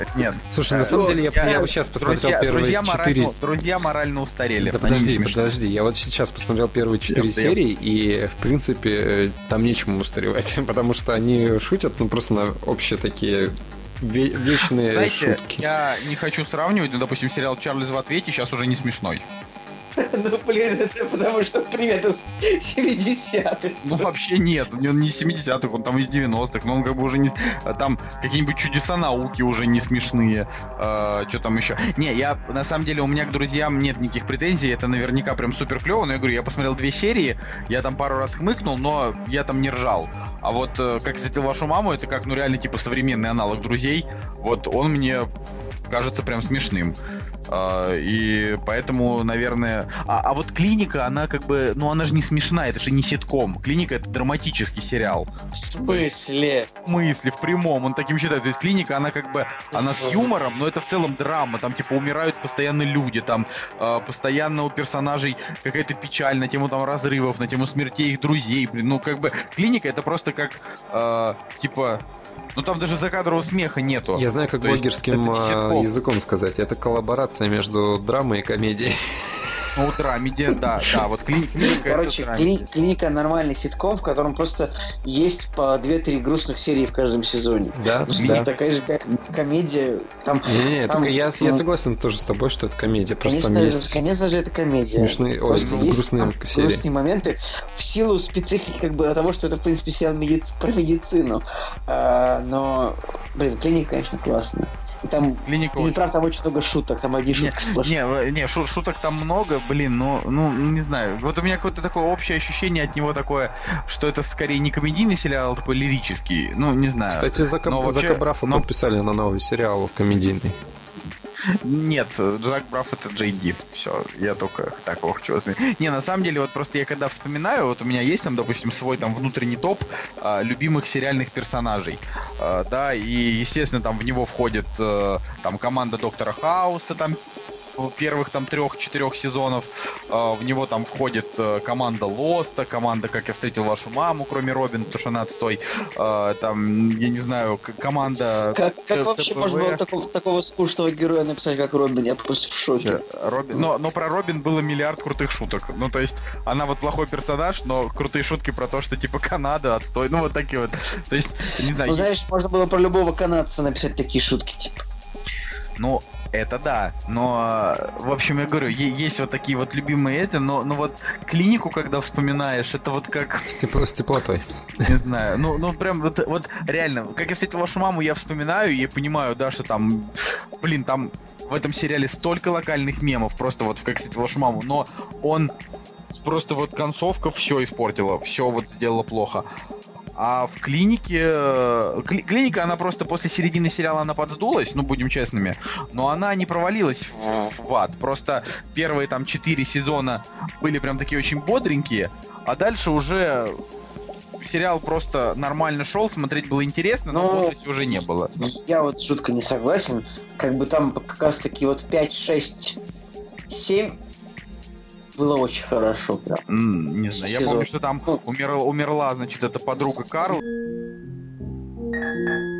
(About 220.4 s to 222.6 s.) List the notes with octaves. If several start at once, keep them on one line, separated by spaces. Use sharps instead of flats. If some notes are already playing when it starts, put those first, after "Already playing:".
Already playing: A#3 G#6
F3
C3
C2
A#3
A#6
G#6
F3
G#6